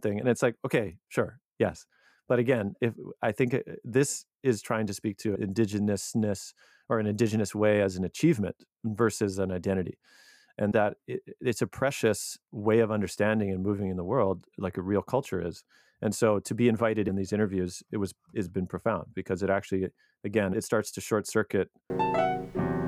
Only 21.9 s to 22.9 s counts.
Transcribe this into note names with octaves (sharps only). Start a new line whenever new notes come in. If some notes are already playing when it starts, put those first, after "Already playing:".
Already playing: C3 D#3 F#3
A5
E5
F#5
E2 C3 F#3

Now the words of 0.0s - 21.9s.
thing and it's like okay sure yes. But again if i think uh, this is trying to speak to indigenousness or an indigenous way as an achievement versus an identity and that it, it's a precious way of understanding and moving in the world like a real culture is and so to be invited in these interviews it was has been profound because it actually again it starts to short circuit